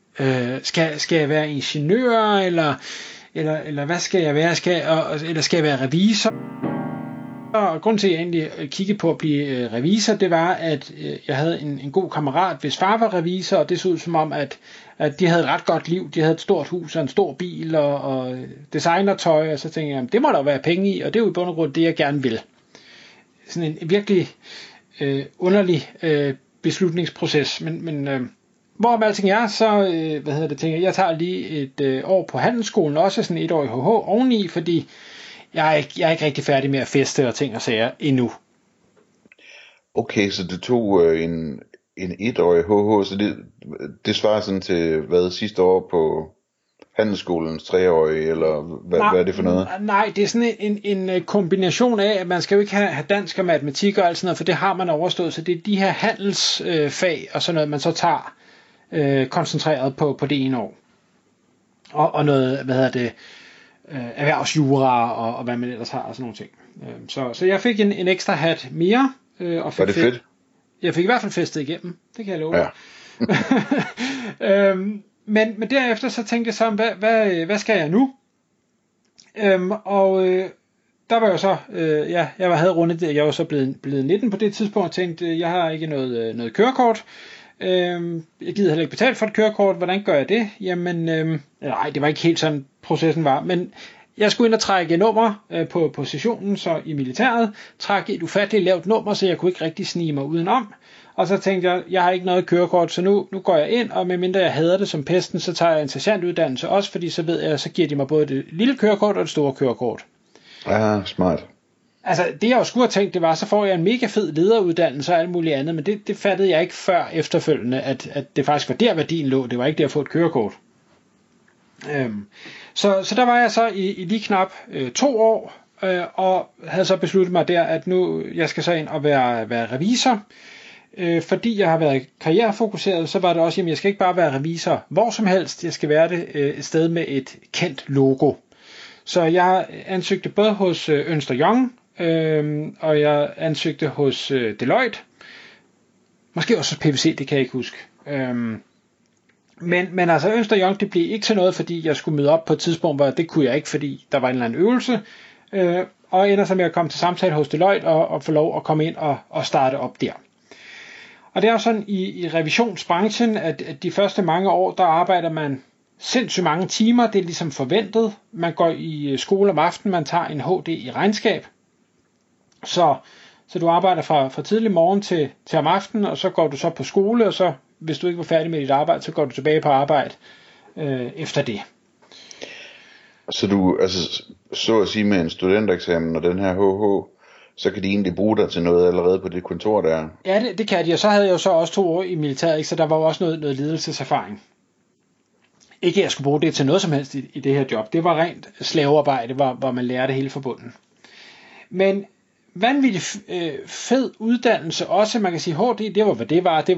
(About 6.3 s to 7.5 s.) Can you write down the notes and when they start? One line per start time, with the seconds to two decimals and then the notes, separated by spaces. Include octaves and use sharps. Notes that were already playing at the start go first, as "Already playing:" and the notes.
Already playing: C3 D#3 G3 A#3 C#4
6.62 C3 D#3 G3 A#3 C#4